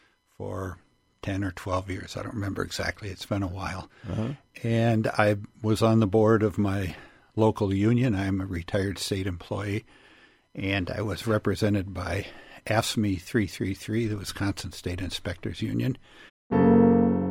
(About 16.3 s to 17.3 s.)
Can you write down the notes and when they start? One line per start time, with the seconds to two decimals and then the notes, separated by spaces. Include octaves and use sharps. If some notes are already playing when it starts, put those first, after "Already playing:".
16.51 F#1 C#3 A#3 A4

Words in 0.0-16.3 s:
for 10 or 12 years. I don't remember exactly. It's been a while. Uh-huh. And I was on the board of my local union. I'm a retired state employee, and I was represented by AFSCME 333, the Wisconsin State Inspectors Union.